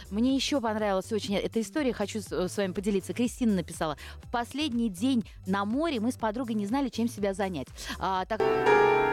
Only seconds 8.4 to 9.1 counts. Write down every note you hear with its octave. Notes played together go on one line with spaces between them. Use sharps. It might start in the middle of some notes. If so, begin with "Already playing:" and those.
Already playing: C#2 C3 E4 F#4 G4 A4
G#4 A#4